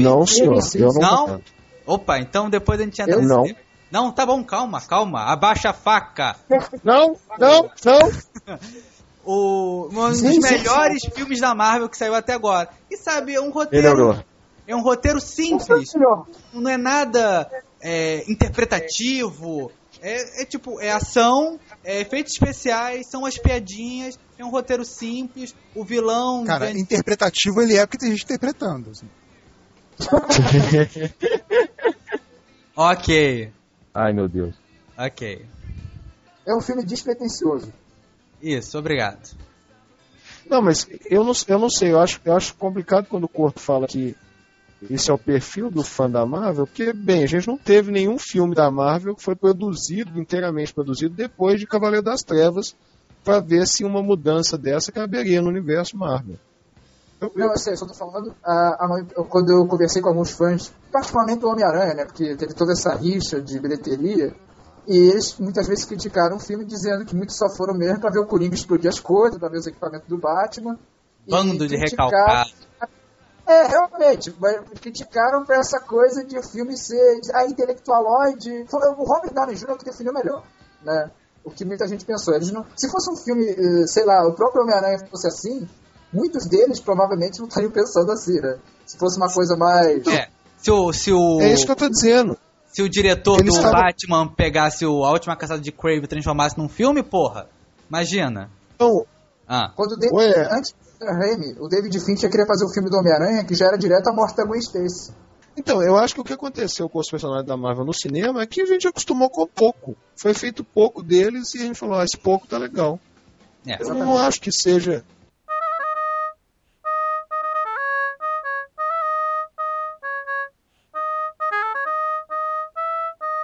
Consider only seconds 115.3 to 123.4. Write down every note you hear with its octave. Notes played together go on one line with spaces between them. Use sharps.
D#5
E5
D#5
E5
C#5
D#5
D#5
D#5
D#5
D#5
D#5
A4
C#5
D#5
C#5
D#5
E5
D#5
D#5
C#5
C#5
D#5
D#5
G#4
A4
C#5
D#5
D#5
E5
D#5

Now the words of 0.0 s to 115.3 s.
Não, senhor. sim, Eu não, não? Opa, então depois a gente entra Eu nesse não. tema. Não, tá bom, calma, calma. Abaixa a faca. Não, não, não. O, um dos Gente, melhores filmes da Marvel que saiu até agora. E sabe, é um Melhorou. É um roteiro simples. Não é nada é, interpretativo. É, é tipo, é ação, é efeitos especiais, são as piadinhas, é um roteiro simples, o vilão. Cara, vem- interpretativo ele é porque tem gente interpretando. assim. Ok, Ai, meu Deus. ok. É um filme despretensioso. Isso, obrigado. Não, mas eu não, eu não sei, eu acho, eu acho complicado quando o Corto fala que esse é o perfil do fã da Marvel, porque, bem, a gente não teve nenhum filme da Marvel que foi produzido, inteiramente produzido, depois de Cavaleiro das Trevas, para ver se uma mudança dessa caberia no universo Marvel. Eu- Não, eu sei, eu só tô falando. a- a- eu- quando eu conversei com alguns fãs, particularmente do Homem-Aranha, né? Porque teve toda essa rixa de bilheteria. E eles muitas vezes criticaram o filme dizendo que muitos só foram mesmo pra ver o Coringa explodir as coisas, pra ver os equipamentos do Batman. E Bando de recalcados. É, realmente, mas criticaram pra essa coisa de o filme ser ah, intelectualoide. O Robert Downey Jr. que definiu melhor, né? O que muita gente pensou. Eles não, se fosse um filme, eh, sei lá, o próprio Homem-Aranha fosse assim, muitos deles provavelmente não estariam pensando assim, né? Se fosse uma coisa mais. É, se o, se o, É isso que eu tô dizendo. se o diretor Eles do estavam- Batman pegasse o, a última caçada de Crave e transformasse num filme, porra, imagina. Então, Ah, Quando David, Ué. antes Raimi, o David Fincher queria fazer o filme do Homem-Aranha, que já era direto à morte da Gwen Stacy. Então, eu acho que o que aconteceu com os personagens da Marvel no cinema é que a gente acostumou com pouco. Foi feito pouco deles e a gente falou, ah, esse pouco tá legal. é. Eu não acho que seja